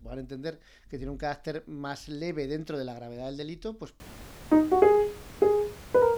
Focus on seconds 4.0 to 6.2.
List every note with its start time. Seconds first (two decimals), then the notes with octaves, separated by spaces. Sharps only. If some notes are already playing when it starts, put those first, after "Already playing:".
4.51 D#4
4.71 F#4
4.82 G#4
5.42 G#4
5.94 B4
6.02 A#4